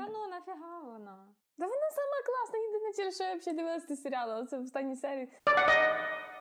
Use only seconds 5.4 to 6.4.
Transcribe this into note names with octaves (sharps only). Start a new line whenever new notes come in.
D5
F#5
D#5